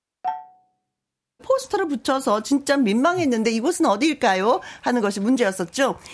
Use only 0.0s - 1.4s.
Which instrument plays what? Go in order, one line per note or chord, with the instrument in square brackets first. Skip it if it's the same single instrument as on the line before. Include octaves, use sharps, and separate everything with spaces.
[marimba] F#5 A5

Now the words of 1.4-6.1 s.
포스터를 붙여서 진짜 민망했는데 이곳은 어디일까요? 하는 것이 문제였었죠.